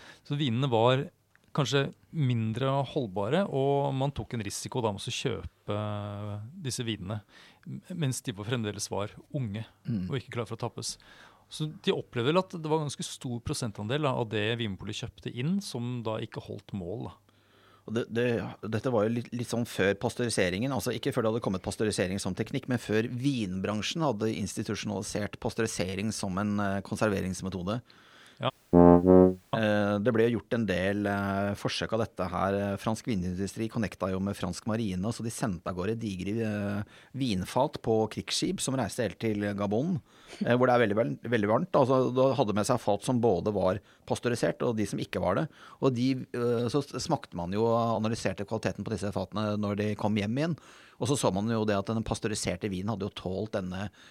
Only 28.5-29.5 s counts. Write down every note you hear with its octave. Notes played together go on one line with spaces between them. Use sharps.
F2
F#2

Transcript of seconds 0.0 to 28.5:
Så vinene var kanskje mindre holdbare, og man tok en risiko da med å kjøpe disse vinene mens de fremdeles var unge mm. og ikke klare for å tappes. Så de opplevde vel at det var en ganske stor prosentandel av det Vinmonopolet kjøpte inn, som da ikke holdt mål. da. Det, det, dette var jo litt, litt, sånn før pasteuriseringen. altså Ikke før det hadde kommet pasteurisering som teknikk, men før vinbransjen hadde institusjonalisert pasteurisering som en uh, konserveringsmetode. Ja.